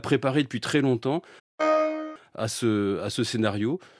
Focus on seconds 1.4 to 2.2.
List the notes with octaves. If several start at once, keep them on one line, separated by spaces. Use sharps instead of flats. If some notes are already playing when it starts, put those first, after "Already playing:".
D#4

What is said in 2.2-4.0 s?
à ce scénario